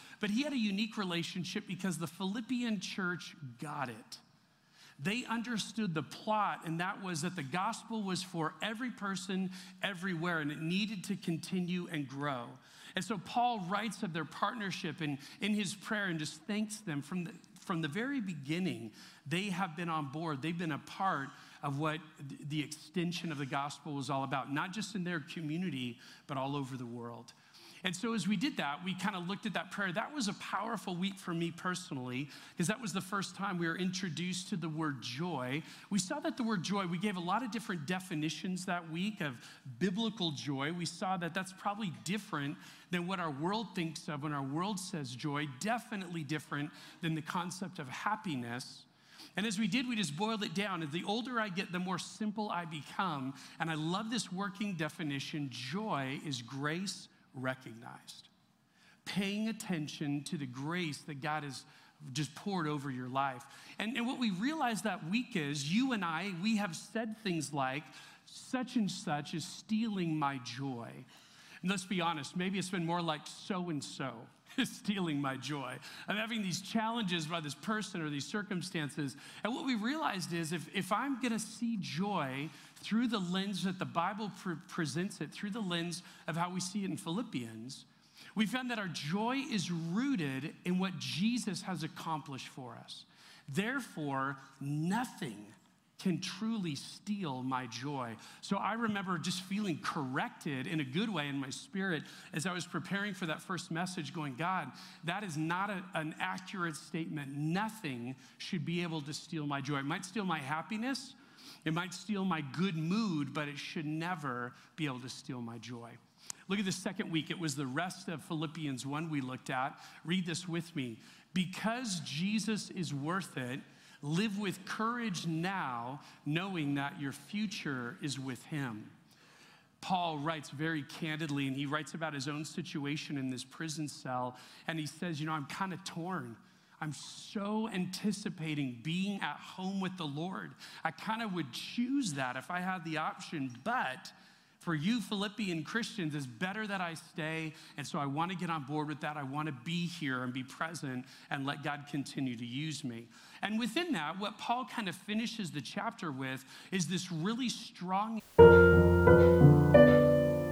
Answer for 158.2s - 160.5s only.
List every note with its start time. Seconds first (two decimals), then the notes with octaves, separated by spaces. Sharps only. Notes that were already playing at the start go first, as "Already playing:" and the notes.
158.38 F2 A#4
158.73 F2
159.07 F2 B4
159.41 D3
159.74 B3 D5